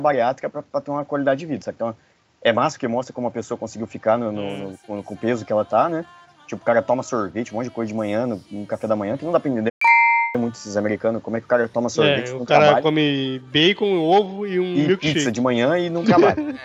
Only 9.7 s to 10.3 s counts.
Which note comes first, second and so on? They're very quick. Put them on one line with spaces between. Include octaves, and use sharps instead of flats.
D7 A#5 C7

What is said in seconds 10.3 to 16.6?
muito esses americanos, como é que o cara toma sorvete É, no o cara trabalho come bacon, ovo e um e milkshake. pizza de manhã e não trabalha.